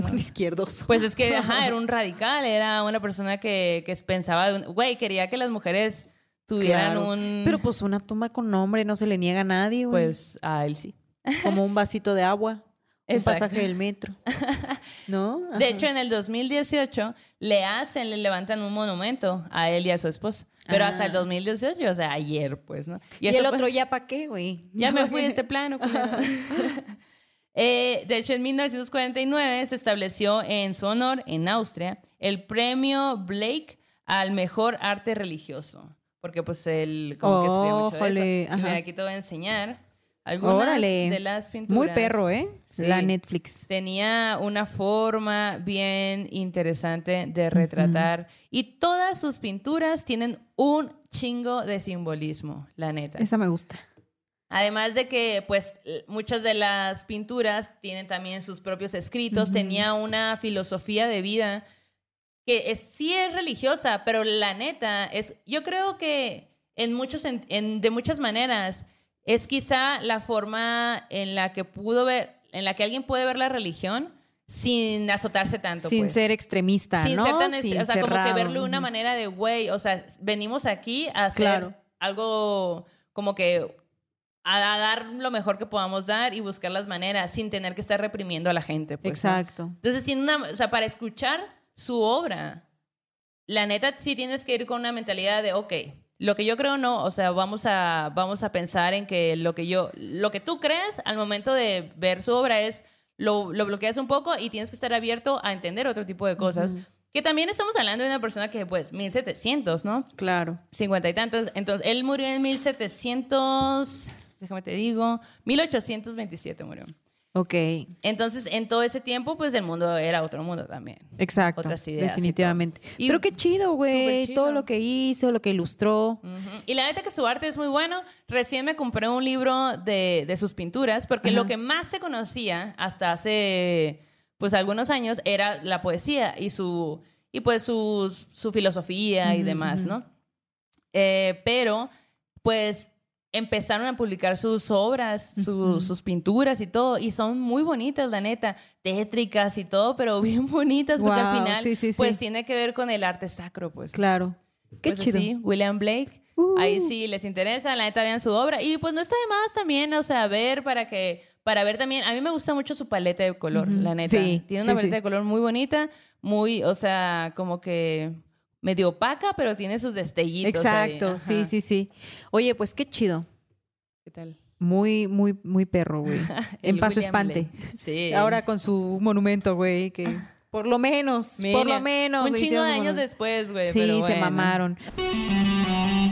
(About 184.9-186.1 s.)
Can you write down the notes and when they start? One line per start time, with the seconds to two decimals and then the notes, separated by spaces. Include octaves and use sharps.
184.98 F#4
185.13 A3
185.29 G3
185.44 G3
185.64 F#3
185.85 G3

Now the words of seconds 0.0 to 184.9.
¿no? un izquierdoso. Pues es que, ajá, era un radical, era una persona que, que pensaba, de un- güey, quería que las mujeres tuvieran Claro. un... Pero pues una tumba con nombre no se le niega a nadie, güey. pues a él sí. Como un vasito de agua. Un Exacto. pasaje del metro. ¿No? De hecho, en el 2018 le hacen, le levantan un monumento a él y a su esposa. Pero Ah. hasta el 2018, o sea, ayer, pues, ¿no? Y, eso el fue- otro ya para qué, güey. Ya me fui de este plano. culero. Eh, de hecho, en 1949 se estableció en su honor, en Austria, el premio Blake al mejor arte religioso. Porque pues él como que escribía mucho de Ójale, eso. Y mira, aquí te voy a enseñar algunas Órale. de las pinturas. Muy perro, ¿eh? Sí. La Netflix. Tenía una forma bien interesante de retratar. Y todas sus pinturas tienen un chingo de simbolismo, la neta. Esa me gusta. Además de que, pues, muchas de las pinturas tienen también sus propios escritos, tenía una filosofía de vida que es- sí es religiosa, pero la neta es, yo creo que en muchos, en- en- de muchas maneras, es quizá la forma en la que pudo ver, en la que alguien puede ver la religión sin azotarse tanto. Sin pues. ser extremista, Sin ¿no? ser tan, Sin o sea, como que verlo de una manera de, güey, o sea, venimos aquí a hacer Claro. algo como que a, a dar lo mejor que podamos dar y buscar las maneras sin tener que estar reprimiendo a la gente. pues, ¿no? Exacto. Entonces, tiene una, o sea, para escuchar su obra, la neta sí tienes que ir con una mentalidad de, ok, lo que yo creo no, o sea, vamos a, vamos a pensar en que lo que yo, lo que tú crees al momento de ver su obra es, lo, lo bloqueas un poco y tienes que estar abierto a entender otro tipo de cosas. Que también estamos hablando de una persona que, pues, 1700, ¿no? Claro. 50 y tantos. Entonces, él murió en 1700, déjame te digo, 1827 murió. Ok. Entonces, en todo ese tiempo, pues el mundo era otro mundo también. Exacto. Otras ideas Definitivamente. Y Pero qué chido, güey. Todo lo que hizo, lo que ilustró. Y la neta que su arte es muy bueno. Recién me compré un libro de, de sus pinturas, porque lo que más se conocía hasta hace pues algunos años era la poesía y su y pues su, su filosofía y demás, ¿no? Eh, pero pues empezaron a publicar sus obras, su- sus pinturas y todo, y son muy bonitas, la neta, tétricas y todo, pero bien bonitas, porque al final, sí, sí, sí. pues tiene que ver con el arte sacro, pues. Claro. Qué Pues chido. así, William Blake. Uh. ahí sí les interesa, la neta vean su obra. Y pues no está de más también, o sea, ver para que, para ver también, a mí me gusta mucho su paleta de color, la neta. Sí, Tiene una paleta de color muy bonita, muy, o sea, como que medio opaca, pero tiene sus destellitos. ahí. Exacto, sí, sí, sí. Oye, pues qué chido. ¿Qué tal? Muy, muy, muy perro, güey. en paz William espante. Blake. Sí. Ahora con su monumento, güey, que por lo menos, Mira, por lo menos. Un chingo de años después, güey. Sí, pero se mamaron.